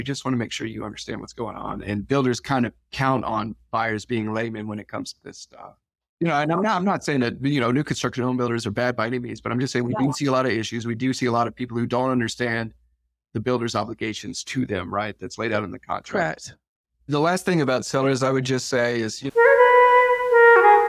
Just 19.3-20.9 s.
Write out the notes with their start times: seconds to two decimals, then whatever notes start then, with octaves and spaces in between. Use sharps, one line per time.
19.35 A#4
19.45 C#5
19.57 B4
20.31 A#4
20.56 F#4
20.62 G#4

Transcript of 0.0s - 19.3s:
you just want to make sure you understand what's going on. And builders kind of count on buyers being laymen when it comes to this stuff. You know, and I'm not I'm not saying that you know new construction home builders are bad by any means, but I'm just saying we yeah. do see a lot of issues. We do see a lot of people who don't understand the builder's obligations to them, right? That's laid out in the contract. Correct. The last thing about sellers I would just say is, you